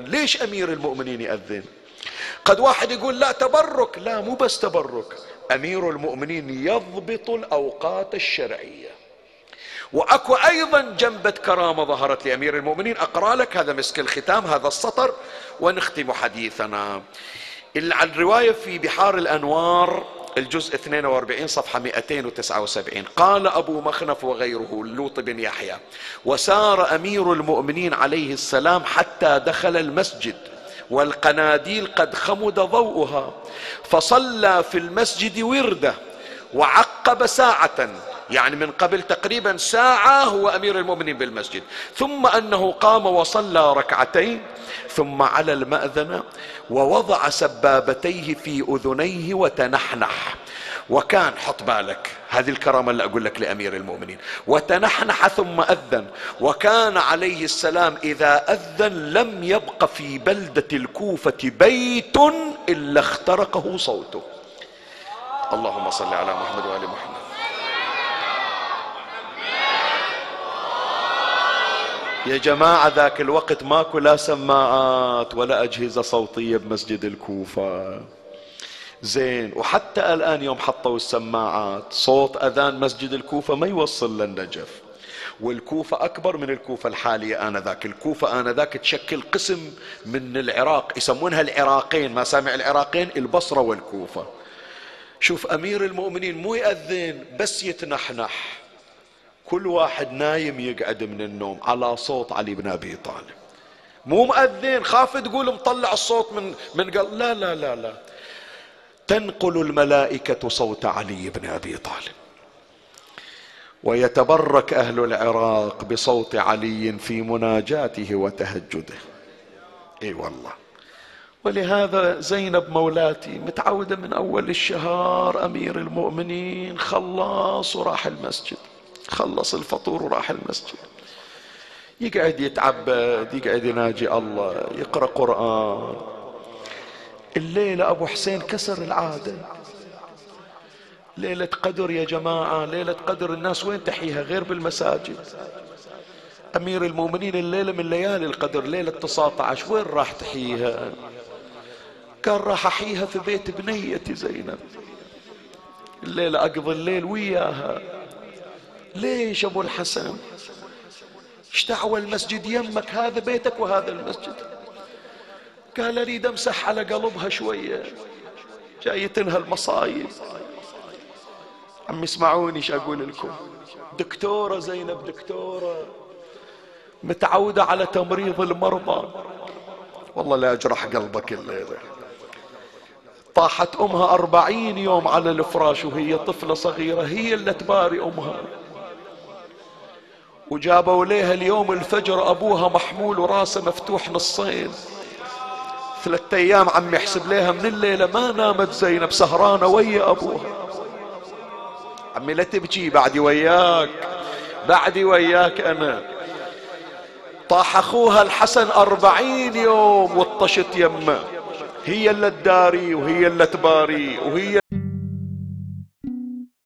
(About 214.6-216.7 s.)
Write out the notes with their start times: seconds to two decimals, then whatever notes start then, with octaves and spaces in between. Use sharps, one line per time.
214.72 G2 D3 F#3 G3
216.04 B3 C#4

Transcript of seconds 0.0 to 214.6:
ليش أمير المؤمنين يأذن قد واحد يقول لا تبرك لا مو بس تبرك أمير المؤمنين يضبط الأوقات الشرعية. وأكو أيضا جنبة كرامة ظهرت لأمير المؤمنين أقرأ لك هذا مسك الختام هذا السطر ونختم حديثنا. الرواية في بحار الأنوار الجزء 42 صفحة 279 قال أبو مخنف وغيره لوط بن يحيى وسار أمير المؤمنين عليه السلام حتى دخل المسجد والقناديل قد خمد ضوءها فصلى في المسجد ورده وعقب ساعة يعني من قبل تقريبا ساعة هو أمير المؤمنين بالمسجد. ثم أنه قام وصلى ركعتين ثم على المأذنة ووضع سبابتيه في أذنيه وتنحنح. وكان حط بالك هذه الكرامة اللي أقول لك لأمير المؤمنين. وتنحنح ثم أذن. وكان عليه السلام إذا أذن لم يبق في بلدة الكوفة بيت إلا اخترقه صوته. اللهم صل على محمد وآل محمد. يا جماعة ذاك الوقت ماكو لا سماعات ولا أجهزة صوتية بمسجد الكوفة. زين وحتى الآن يوم حطوا السماعات صوت أذان مسجد الكوفة ما يوصل للنجف. والكوفة أكبر من الكوفة الحالية آنذاك. الكوفة آنذاك تشكل قسم من العراق يسمونها العراقين ما سامع العراقين البصرة والكوفة. شوف أمير المؤمنين مو يأذن بس يتنحنح. كل واحد نايم يقعد من النوم على صوت علي بن أبي طالب. مو مؤذن خاف تقول مطلع الصوت من من قال لا لا لا لا. تنقل الملائكة صوت علي بن أبي طالب. ويتبرك أهل العراق بصوت علي في مناجاته وتهجده. إي والله. ولهذا زينب مولاتي متعودة من أول الشهر أمير المؤمنين خلاص وراح المسجد. خلص الفطور وراح المسجد. يقعد يتعبد يقعد يناجي الله يقرأ قرآن. الليلة أبو حسين كسر العادة. ليلة قدر يا جماعة ليلة قدر الناس وين تحيها غير بالمساجد. أمير المؤمنين الليلة من ليالي القدر ليلة 19 وين راح تحييها؟ كان راح أحييها في بيت بنيتي زينب. الليلة أقضي الليل وياها. ليش أبو الحسن؟ إيش دعوة المسجد يمك؟ هذا بيتك وهذا المسجد. قال أريد أمسح على قلبها شوية. جايتنها المصايب. عم يسمعوني إيش أقول لكم. دكتورة زينب دكتورة. متعودة على تمريض المرضى. والله لا أجرح قلبك الليلة طاحت أمها أربعين يوم على الفراش وهي طفلة صغيرة. هي اللي تباري أمها. وجابوا ليها اليوم الفجر أبوها محمول وراسه مفتوح نصين. ثلاثة أيام عم يحسب ليها من الليلة ما نامت زينب سهرانة ويا أبوها. عمي لا تبكي بعدي وياك بعدي وياك أنا. طاح أخوها الحسن أربعين يوم وطشت يمه. هي اللي تداري وهي اللي تباري وهي